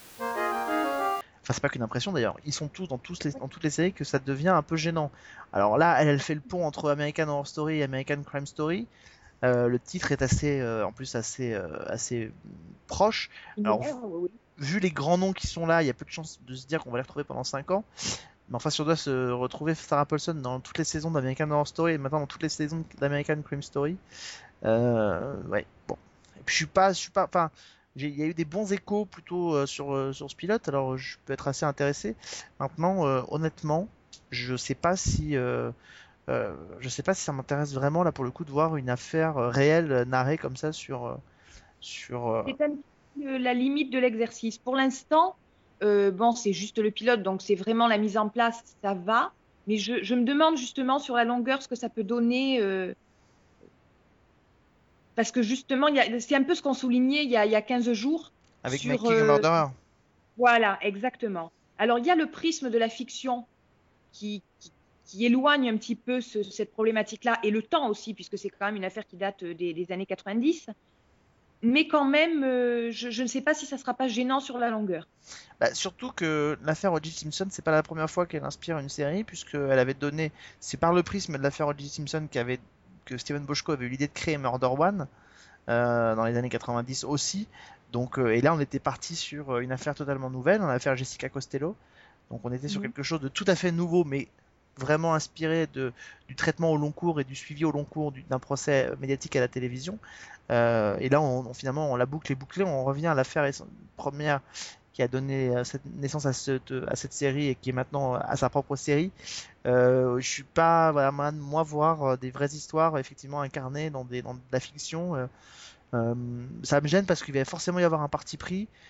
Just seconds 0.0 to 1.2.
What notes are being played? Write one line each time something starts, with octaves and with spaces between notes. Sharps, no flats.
A#3 C5
F4 G#4 D#5
A#3 G5
D#4 G#4 F5
C#4
G4